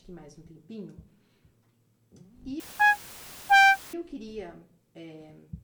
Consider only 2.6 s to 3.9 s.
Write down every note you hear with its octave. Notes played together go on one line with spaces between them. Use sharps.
G#5
G5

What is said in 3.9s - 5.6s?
eu queria é,